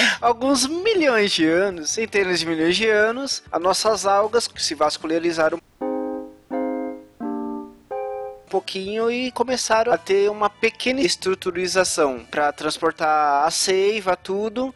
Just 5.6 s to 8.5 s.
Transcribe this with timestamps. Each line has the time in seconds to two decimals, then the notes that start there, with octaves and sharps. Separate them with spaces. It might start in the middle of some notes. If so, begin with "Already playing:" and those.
5.81 C4 D#4 G#4 C5 G5
6.51 C4 D#4 G#4 C5 F5
7.20 A#3 D4 G4
7.91 G#4 C5 G5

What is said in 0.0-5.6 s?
Alguns milhões de anos, centenas de milhões de anos, as nossas algas se vascularizaram um